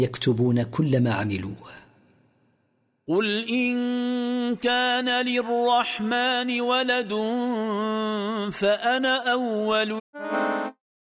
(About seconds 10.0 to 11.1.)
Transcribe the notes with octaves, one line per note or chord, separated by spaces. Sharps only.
G#3 A3 C4 D4 D#4